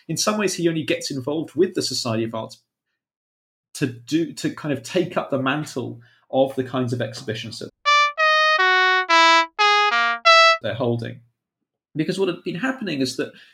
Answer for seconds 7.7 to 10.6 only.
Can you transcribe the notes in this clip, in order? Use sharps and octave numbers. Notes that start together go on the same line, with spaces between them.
D5
D#5
F#4
E4
G#4
A#3
E5